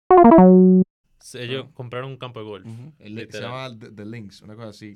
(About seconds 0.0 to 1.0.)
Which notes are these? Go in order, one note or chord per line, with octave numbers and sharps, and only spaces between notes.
F#4
F4
A#3
E4
F#3